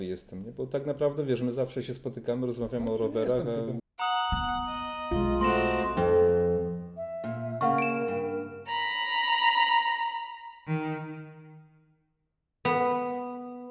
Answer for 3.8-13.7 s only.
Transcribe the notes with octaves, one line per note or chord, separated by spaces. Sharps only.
F#5 A#5 D#6 F#7
B3
D#5
B1 G#3 F4
A3 C4 F#4 C6 A#6 E7
F2
E5
A#2
C#3 A#3 A#4 F5 F#5 C#6
D7 E7
G2
A#5 B5
D#3
B3